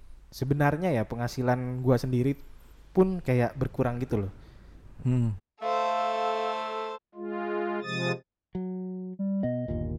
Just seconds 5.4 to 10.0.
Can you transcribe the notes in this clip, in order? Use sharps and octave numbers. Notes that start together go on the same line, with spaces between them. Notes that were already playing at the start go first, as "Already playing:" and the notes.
A3 A4 C5 F5
G#3 F4
C3 F3 G#3 D#6 A6
F#3
G3
B2 B3 D#5
G1 D#2 A#2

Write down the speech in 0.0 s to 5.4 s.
sebenarnya ya penghasilan gua sendiri pun kayak berkurang gitu loh Hmm.